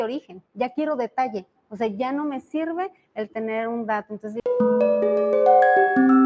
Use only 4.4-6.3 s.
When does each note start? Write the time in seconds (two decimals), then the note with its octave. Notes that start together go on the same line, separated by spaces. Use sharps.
4.46 B4
4.60 A3
4.81 D5
5.02 G#4
5.17 D5
5.33 C5
5.46 F#5
5.62 G#6
5.77 G4
5.96 C4
6.09 E6